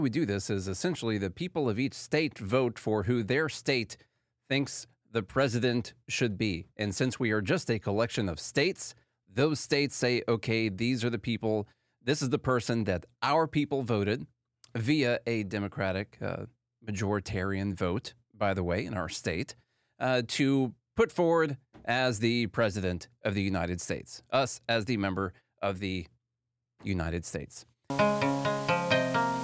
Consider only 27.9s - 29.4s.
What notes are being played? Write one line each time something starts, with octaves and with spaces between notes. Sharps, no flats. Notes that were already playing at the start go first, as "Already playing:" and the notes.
Already playing: C#3
G#3
C#3
G#3
F3
C3 D#5 G5
A#3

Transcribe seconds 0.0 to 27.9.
we do this is essentially the people of each state vote for who their state thinks the president should be. And since we are just a collection of states, those states say, okay, these are the people, this is the person that our people voted via a Democratic uh, majoritarian vote, by the way, in our state, uh, to put forward as the president of the United States, us as the member of the United States.